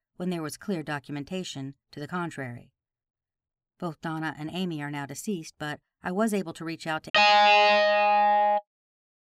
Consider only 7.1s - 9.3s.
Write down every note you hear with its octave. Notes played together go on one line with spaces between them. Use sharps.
D#5 G#5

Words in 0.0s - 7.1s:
when there was clear documentation to the contrary. Both Donna and Amy are now deceased, but I was able to reach out to